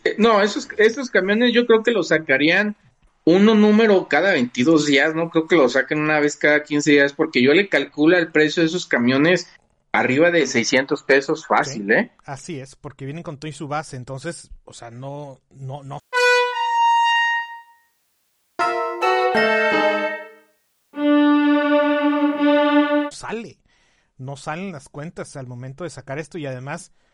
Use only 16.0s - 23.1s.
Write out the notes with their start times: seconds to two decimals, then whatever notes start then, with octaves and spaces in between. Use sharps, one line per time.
16.14 B4
16.53 A#5
18.59 F4 A#4 E5
19.02 F#4 A4 B4 E6
19.35 A3 A4 D#5 F5 G6 A#6
19.72 G#3 D#4
20.96 D4
22.35 D4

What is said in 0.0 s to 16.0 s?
Eh, no, esos, esos camiones yo creo que los sacarían uno número cada 22 días, no creo que lo saquen una vez cada 15 días, porque yo le calculo el precio de esos camiones arriba de 600 pesos fácil, ¿eh? Así es, porque vienen con todo y su base, entonces, o sea, no, no, no